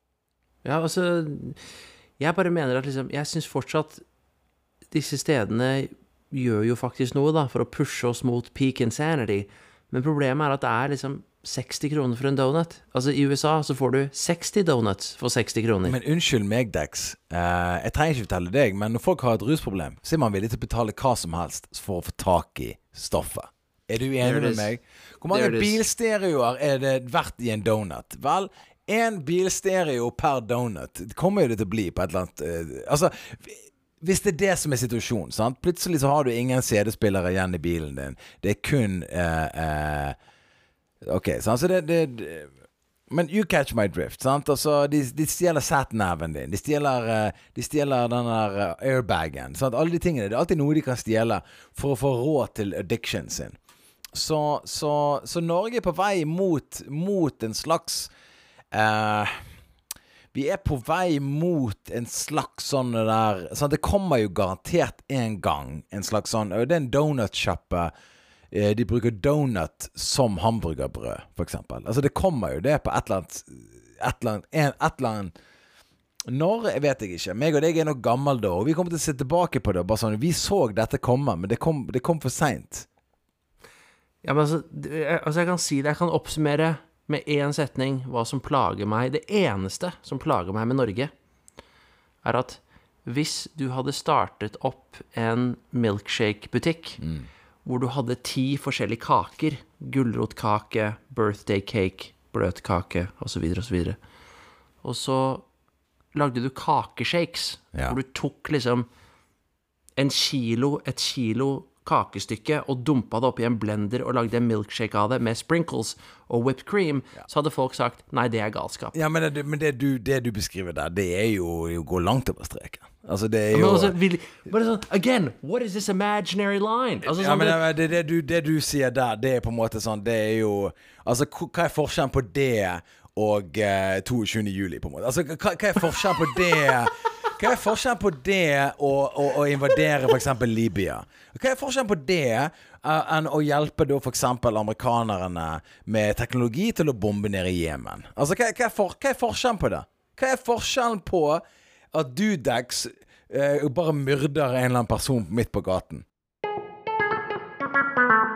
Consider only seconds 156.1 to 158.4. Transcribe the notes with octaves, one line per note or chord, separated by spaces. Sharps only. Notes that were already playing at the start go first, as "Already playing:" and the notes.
G#4
A4
G#4
A4
G#4
C#4
C#4
B3
A3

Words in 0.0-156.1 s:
Ja, altså Jeg bare mener at liksom Jeg syns fortsatt disse stedene gjør jo faktisk noe, da, for å pushe oss mot peak insanity. Men problemet er at det er liksom 60 kroner for en donut. Altså I USA så får du 60 donuts for 60 kroner. Men unnskyld meg, Dex. Uh, jeg trenger ikke fortelle deg, men når folk har et rusproblem, så er man villig til å betale hva som helst for å få tak i stoffet. Er du enig med meg? Hvor mange bilstereoer er det verdt i en donut? Vel, én bilstereo per donut Det kommer jo det til å bli på et eller annet uh, Altså hvis det er det som er situasjonen, sant? Plutselig så har du ingen CD-spillere igjen i bilen din. Det er kun uh, uh, Ok, sant? Så det, det, Men you catch my drift. sant? Altså, de, de stjeler satnaven din. De stjeler, uh, de stjeler den der airbagen. Sant? Alle de tingene. Det er alltid noe de kan stjele for å få råd til addiction sin. Så, så, så Norge er på vei mot, mot en slags uh, Vi er på vei mot en slags sånn der sånn, Det kommer jo garantert en gang en slags sånn Det er en donutsjappe Eh, de bruker donut som hamburgerbrød, f.eks. Altså, det kommer jo det på et eller annet Et eller annet, en, et eller annet Når vet jeg ikke. Meg og deg er nok gammel da, og vi kommer til å se tilbake på det. Bare sånn, Vi så dette komme, men det kom, det kom for seint. Ja, men altså, altså, jeg kan si det, jeg kan oppsummere med én setning hva som plager meg. Det eneste som plager meg med Norge, er at hvis du hadde startet opp en milkshake-butikk, hvor du hadde ti forskjellige kaker, gulrotkake, birthday cake, bløtkake, osv., osv., og så lagde du kakeshakes, Ja. hvor du tok liksom en kilo, et kilo kakestykke og dumpa det oppi en blender og lagde en milkshake av det med sprinkles og whipped cream, så hadde folk sagt nei, det er galskap. Ja, men, det, men det, du, det du beskriver der, det er jo å gå langt over streken. Altså, det er jo altså, vil, bare sånn, again, what is this imaginary line? Altså, Ja, sånn, men det, det, du, det du sier der, det er på en måte sånn Det er jo Altså, hva er forskjellen på det og eh, 22. juli, på en måte? Altså, hva, hva er forskjellen på det Hva er forskjellen på det og å, invadere f.eks. Libya? Hva er forskjellen på det eh, enn å hjelpe da f.eks. amerikanerne med teknologi til å bombe ned i Jemen? Altså, hva, hva, er for, hva er forskjellen på det? Hva er forskjellen på at Dudex eh, bare myrder en eller annen person midt på gaten?